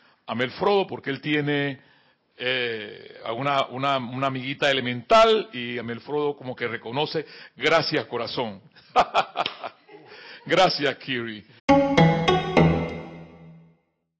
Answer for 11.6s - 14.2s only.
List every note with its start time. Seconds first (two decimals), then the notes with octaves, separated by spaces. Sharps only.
11.69 C#4
11.98 E3
12.28 F#4
12.57 E2